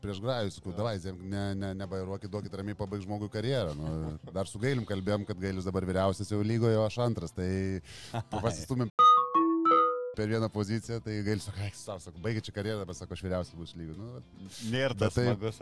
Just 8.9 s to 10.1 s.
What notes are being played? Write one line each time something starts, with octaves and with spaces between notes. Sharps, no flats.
B4 D#6
C#6
E4 C#6
E6
B4 D#6